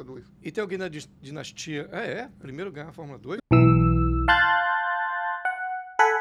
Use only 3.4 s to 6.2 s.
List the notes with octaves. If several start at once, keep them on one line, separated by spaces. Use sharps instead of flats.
B1 E3 E6
F5 A5 C6 F#6 G6 A6
F#5
A4 F#5 G#5 B5